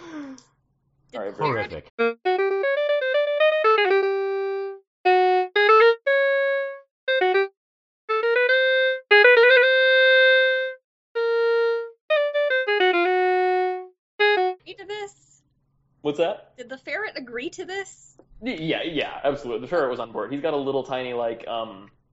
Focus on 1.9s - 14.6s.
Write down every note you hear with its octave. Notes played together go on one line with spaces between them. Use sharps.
A#3
F#4
G4
G4
C#5
D5
D5
C5
D5
D5
D#5
D#5
A4
G#4
F#4
G4
G4
F#4
G#4
A4
A#4
C#5
C5
F#4
G4
A4
A#4
B4
C5
G#4
B4
A#4
B4
C5
B4
C5
A#4
D#5
D5
D5
C5
G#4
F#4
F4
F#4
G#4
F#4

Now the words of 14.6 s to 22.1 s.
agree to this? What's that? Did the ferret agree to this? Yeah, yeah, absolutely. The ferret was on board. He's got a little tiny like um